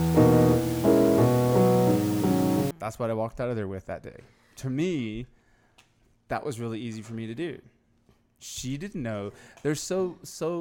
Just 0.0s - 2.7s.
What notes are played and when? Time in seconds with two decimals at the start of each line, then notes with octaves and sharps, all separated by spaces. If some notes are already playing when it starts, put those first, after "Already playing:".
Already playing: E2
0.14 B2 A#3 D#4 A#4
0.48 E3
0.84 G#3 C#4 E4 A#4
1.18 B2
1.52 F#3 B3
1.87 G#2
2.22 D#3 F#3 C#4
2.56 C#3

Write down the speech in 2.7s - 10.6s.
Mm. That's what I walked out of there with that day. To me, that was really easy for me to do. She didn't know. There's so so